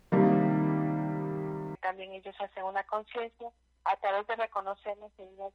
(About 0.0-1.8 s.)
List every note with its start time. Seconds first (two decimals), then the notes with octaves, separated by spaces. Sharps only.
0.12 C3 D#3 G3 A#3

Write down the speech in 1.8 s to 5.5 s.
también ellos hacen una conciencia a través de reconocer las heridas